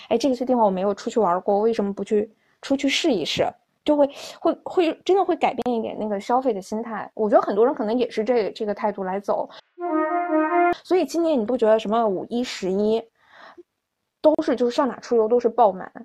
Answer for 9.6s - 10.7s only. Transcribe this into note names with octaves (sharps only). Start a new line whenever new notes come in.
F4
D#4
F4
D#4
F4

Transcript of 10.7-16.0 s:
所以今年你不觉得什么五一、十一都是就是上哪出游都是爆满，